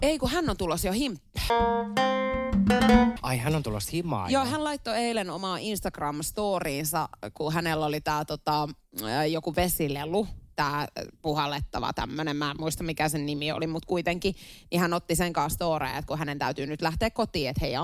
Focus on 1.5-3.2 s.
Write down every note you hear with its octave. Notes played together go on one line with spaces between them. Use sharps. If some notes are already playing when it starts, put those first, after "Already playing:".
Already playing: A#3
G#3
C4
A#3
G3
G#3 B3
A3 C4
A#3 B3